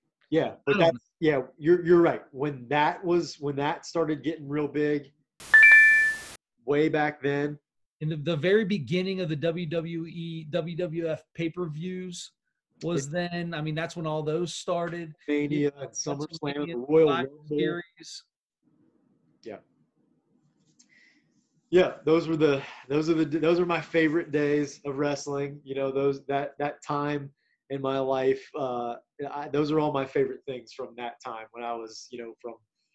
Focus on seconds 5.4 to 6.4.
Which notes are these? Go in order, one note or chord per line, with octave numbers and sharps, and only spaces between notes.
A6
D7
A6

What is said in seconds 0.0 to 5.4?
Yeah, but that's yeah, you're you're right. When that was when that started getting real big,